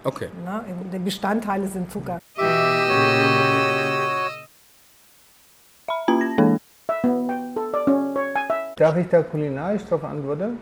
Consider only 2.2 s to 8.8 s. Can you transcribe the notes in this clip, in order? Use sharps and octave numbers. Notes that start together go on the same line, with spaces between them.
B2 E3 G4 D#5 E5 D6 E6
A#2 C#3 F#4 C#5
E5 B5
A#3 C#4 F4 A5 G#6
A#6
E3 G#3 A#3 D4 A4
E5
B3
G5
A4
D5
C#4
C#5
G#5
E5